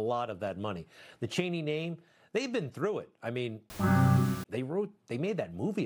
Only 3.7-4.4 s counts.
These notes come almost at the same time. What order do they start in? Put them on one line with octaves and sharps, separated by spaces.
G2 F#3 C3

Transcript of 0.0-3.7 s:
lot of that money. The Cheney name, they've been through it. I mean,